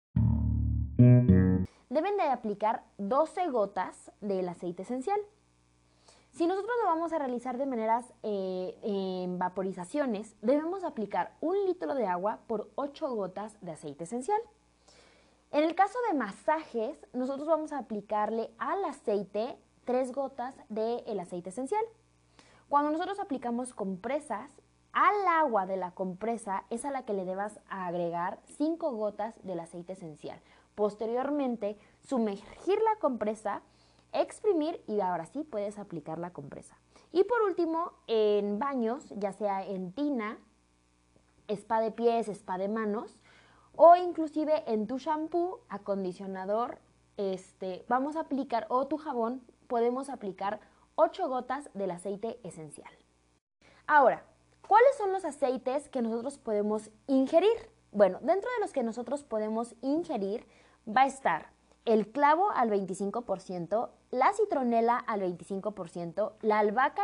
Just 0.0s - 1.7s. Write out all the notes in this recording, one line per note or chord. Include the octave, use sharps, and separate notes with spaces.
D1
B2
F#2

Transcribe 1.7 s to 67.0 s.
deben de aplicar 12 gotas del aceite esencial. Si nosotros lo vamos a realizar de maneras eh, en vaporizaciones, debemos aplicar un litro de agua por 8 gotas de aceite esencial. En el caso de masajes, nosotros vamos a aplicarle al aceite 3 gotas del aceite esencial. Cuando nosotros aplicamos compresas, al agua de la compresa es a la que le debas agregar 5 gotas del aceite esencial. Posteriormente, sumergir la compresa, exprimir y ahora sí puedes aplicar la compresa. Y por último, en baños, ya sea en tina, spa de pies, spa de manos o inclusive en tu shampoo, acondicionador, este, vamos a aplicar o tu jabón, podemos aplicar 8 gotas del aceite esencial. Ahora, ¿Cuáles son los aceites que nosotros podemos ingerir? Bueno, dentro de los que nosotros podemos ingerir va a estar el clavo al 25%, la citronela al 25%, la albahaca